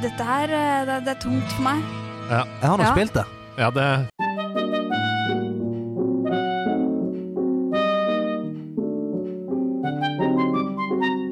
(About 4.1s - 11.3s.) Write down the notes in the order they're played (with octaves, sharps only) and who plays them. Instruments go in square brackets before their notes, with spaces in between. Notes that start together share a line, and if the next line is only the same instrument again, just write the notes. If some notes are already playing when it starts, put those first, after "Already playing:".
[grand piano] G3 [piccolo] A5
[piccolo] D#5
[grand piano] A#3 D4 F#4 [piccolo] D#5
[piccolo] D#5
[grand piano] A2 [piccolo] F#5
[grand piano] G3 A#3 F#4
A#2
F#3 C4 F#4
[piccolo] D#5
[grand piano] F#3 [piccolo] F#5
[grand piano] A3 C4 D#4
F#3
C4 F#4
[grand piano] G3 [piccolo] D#5
[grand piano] A#3 D#4 G4
D#3
A3 D4 F#4
F#3
C4 G4
[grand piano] D3 [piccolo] F#5
[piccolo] G5
[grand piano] F#3 C4 D#4 G4 [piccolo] A#5
[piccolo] C6
[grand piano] G3 [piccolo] D6
[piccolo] C6
[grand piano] C4 F#4
[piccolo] A#5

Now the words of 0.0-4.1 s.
dette her eh, det, det er tungt for meg. Jeg har nå Ja. spilt det. Ja, det